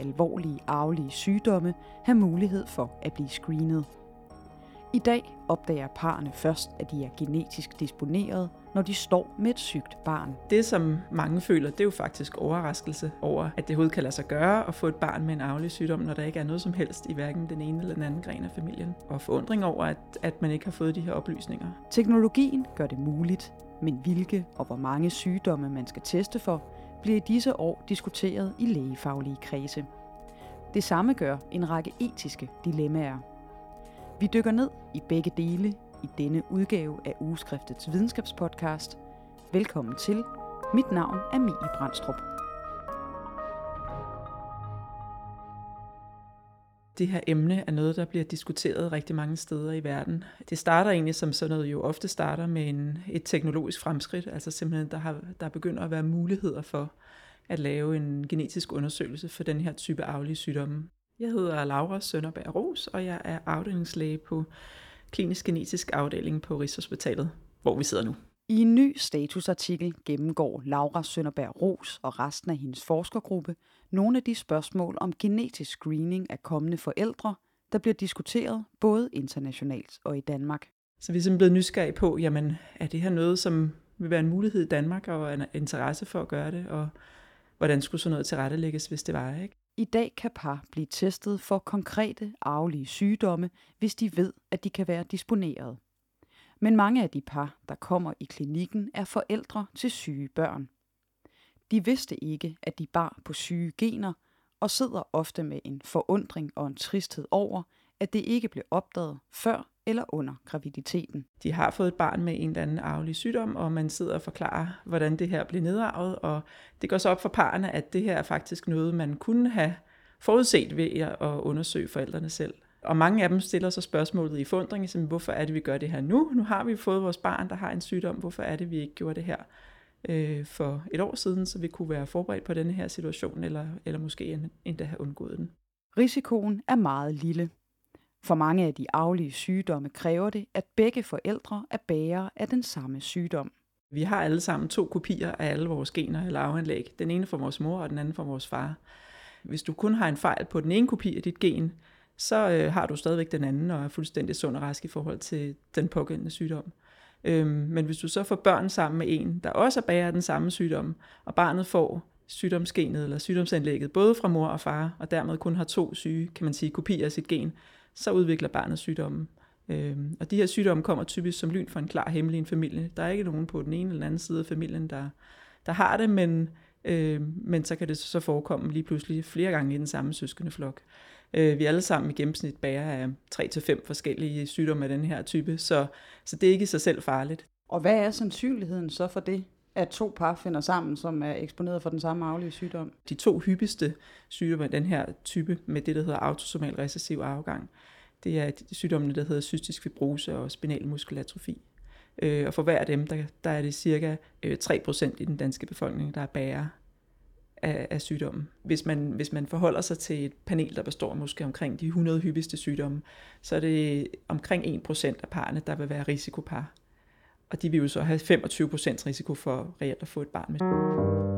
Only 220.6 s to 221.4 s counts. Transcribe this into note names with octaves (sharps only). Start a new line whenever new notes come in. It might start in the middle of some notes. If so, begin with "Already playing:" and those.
Already playing: F#3
D#3
G2